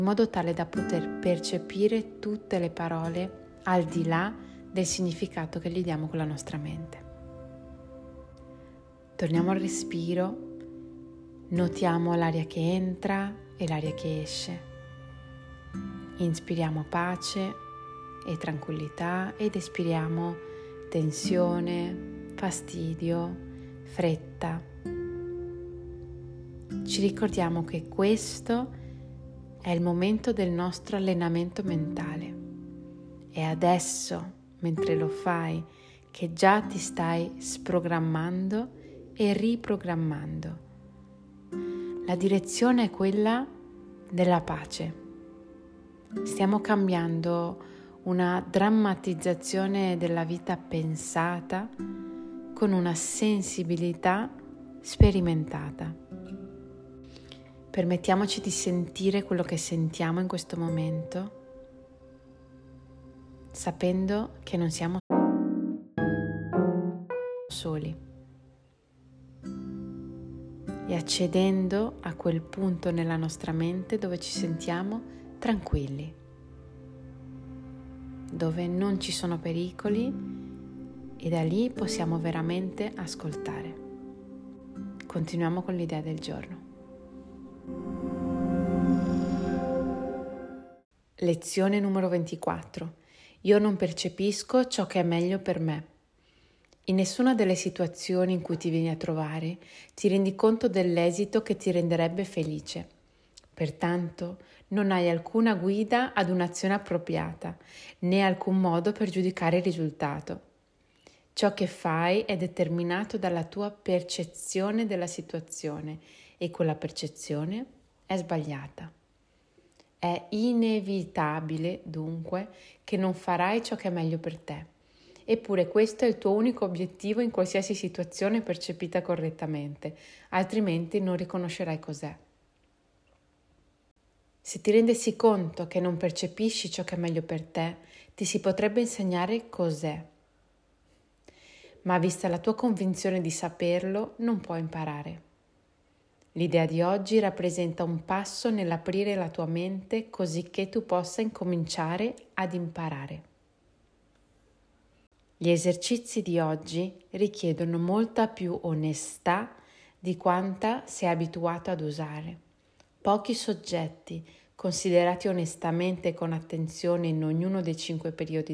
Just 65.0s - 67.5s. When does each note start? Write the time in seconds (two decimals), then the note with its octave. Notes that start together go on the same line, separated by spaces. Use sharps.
65.10 F#3 A3 A#3 C4 D4 D#4
65.98 D2 G#2 E3 G#5 G#6
66.53 F3 F#3 G#3 F4
67.10 B4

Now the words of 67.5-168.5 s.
soli e accedendo a quel punto nella nostra mente dove ci sentiamo tranquilli, dove non ci sono pericoli e da lì possiamo veramente ascoltare. Continuiamo con l'idea del giorno. Lezione numero 24. Io non percepisco ciò che è meglio per me. In nessuna delle situazioni in cui ti vieni a trovare ti rendi conto dell'esito che ti renderebbe felice. Pertanto non hai alcuna guida ad un'azione appropriata, né alcun modo per giudicare il risultato. Ciò che fai è determinato dalla tua percezione della situazione e quella percezione è sbagliata. È inevitabile, dunque, che non farai ciò che è meglio per te Eppure questo è il tuo unico obiettivo in qualsiasi situazione percepita correttamente, altrimenti non riconoscerai cos'è. Se ti rendessi conto che non percepisci ciò che è meglio per te, ti si potrebbe insegnare cos'è. Ma vista la tua convinzione di saperlo, non puoi imparare. L'idea di oggi rappresenta un passo nell'aprire la tua mente così che tu possa incominciare ad imparare. Gli esercizi di oggi richiedono molta più onestà di quanta sei abituato ad usare. Pochi soggetti, considerati onestamente e con attenzione in ognuno dei cinque periodi